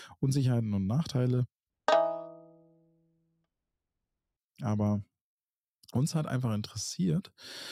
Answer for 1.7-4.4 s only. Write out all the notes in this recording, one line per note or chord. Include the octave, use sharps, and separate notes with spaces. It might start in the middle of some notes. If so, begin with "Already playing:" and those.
E3 D#4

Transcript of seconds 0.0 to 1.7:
Unsicherheiten und Nachteile.